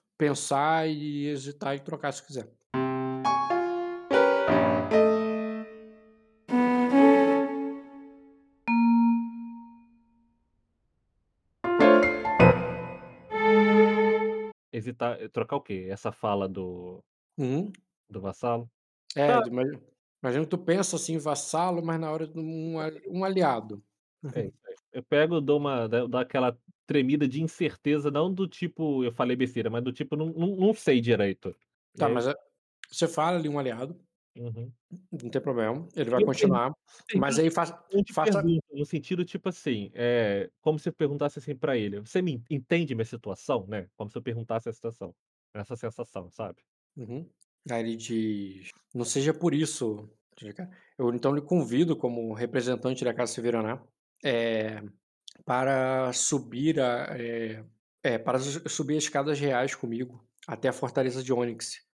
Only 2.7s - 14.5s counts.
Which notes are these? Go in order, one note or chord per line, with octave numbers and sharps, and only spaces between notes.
C3
G#5 C#6
F4
C#4 G4 A#4 B4
A#1 G2 C#4
A3 D#5
B3
C#4 A4
A#3
F4
A3 D4 F4 C5 C#5
C7
A5
E1 F3 B4 C5 D#7
G#3 A4